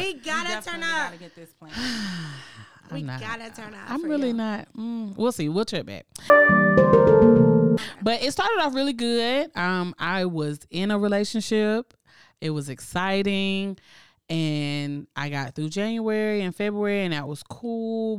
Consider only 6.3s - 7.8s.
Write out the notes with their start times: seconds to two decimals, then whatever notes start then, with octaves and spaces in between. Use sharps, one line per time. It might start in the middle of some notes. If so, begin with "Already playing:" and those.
Already playing: D5
6.49 E3 G3 A#3
6.78 D3 A3 C5
6.93 A#4
7.07 D3 A3 A4
7.22 A#3
7.36 C3 E3 A3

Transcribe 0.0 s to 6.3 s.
We gotta turn up. Gotta get this plan. We I'm not- gotta turn up. I'm for really you. not. Mm, we'll see. We'll check back.